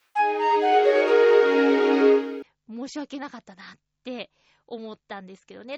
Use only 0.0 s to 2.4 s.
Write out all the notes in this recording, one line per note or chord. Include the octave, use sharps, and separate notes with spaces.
D#4 G#4 G#5
A#5
F#4 A#4 F#5
C#5
D#4 G#4 A#4
C#4 F#4
C#4 F#4
D#4 G#4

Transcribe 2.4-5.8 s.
申し訳なかったなって思ったんですけどね。